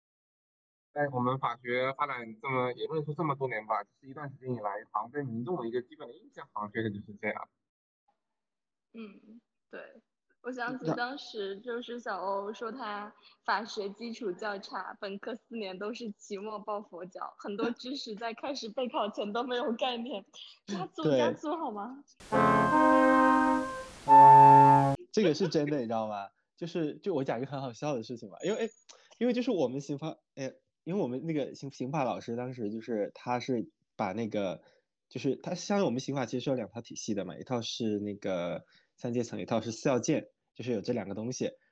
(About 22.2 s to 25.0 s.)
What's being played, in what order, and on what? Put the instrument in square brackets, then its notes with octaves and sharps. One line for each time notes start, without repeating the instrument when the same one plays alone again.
[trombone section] F2 C#3 A3 [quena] C5
[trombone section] C4 D#4
[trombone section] C#3 [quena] A5